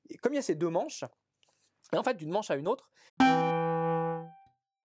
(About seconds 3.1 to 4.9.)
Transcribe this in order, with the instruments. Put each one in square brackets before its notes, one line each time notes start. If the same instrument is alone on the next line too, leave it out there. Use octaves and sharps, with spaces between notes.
[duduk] E3 [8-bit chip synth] C4 [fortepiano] G5